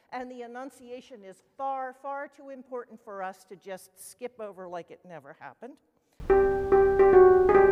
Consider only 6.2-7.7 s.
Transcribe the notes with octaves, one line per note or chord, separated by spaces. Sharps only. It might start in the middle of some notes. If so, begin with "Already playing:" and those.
G4
G4
G4
F#4
G#4
G4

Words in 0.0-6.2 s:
and the Annunciation is far, far too important for us to just skip over like it never happened,